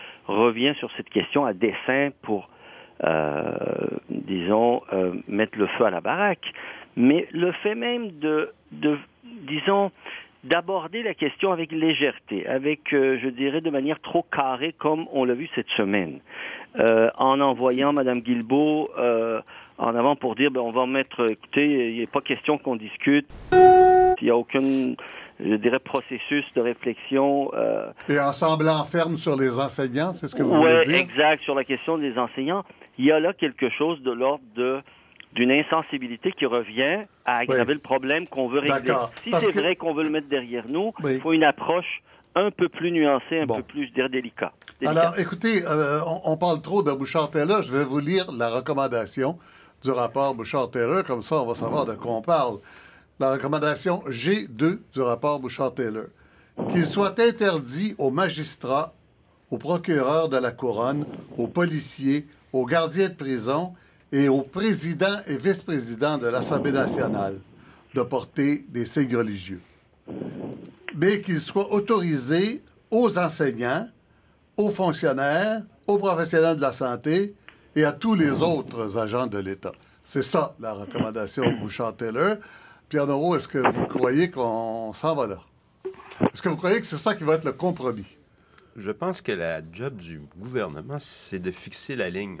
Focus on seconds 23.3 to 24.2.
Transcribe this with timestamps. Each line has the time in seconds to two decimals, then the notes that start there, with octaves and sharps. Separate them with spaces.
23.52 F#4